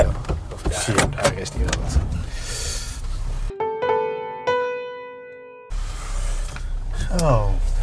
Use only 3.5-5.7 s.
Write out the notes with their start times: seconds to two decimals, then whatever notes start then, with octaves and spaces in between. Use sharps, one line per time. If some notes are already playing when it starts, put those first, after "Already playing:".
Already playing: G4
3.60 A4
3.82 B4
3.89 A4
4.47 B4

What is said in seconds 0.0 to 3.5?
Zo. Of daar, Zie je. daar is die rood.